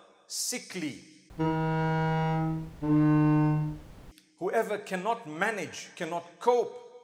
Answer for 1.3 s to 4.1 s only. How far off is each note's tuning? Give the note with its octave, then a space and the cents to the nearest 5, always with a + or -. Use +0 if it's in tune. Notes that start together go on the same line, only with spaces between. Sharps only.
D#3 +45
D#3 -45